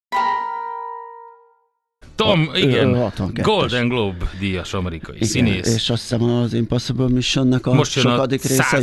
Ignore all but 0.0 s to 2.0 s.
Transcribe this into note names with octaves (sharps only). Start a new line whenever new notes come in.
A#4 G5 B5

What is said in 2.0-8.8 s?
Tom, Ő- igen, ő 62-es. Golden Globe díjas amerikai Igen, színész. És azt hiszem az Impossible Missionnek a Most jön a sokadik része jön.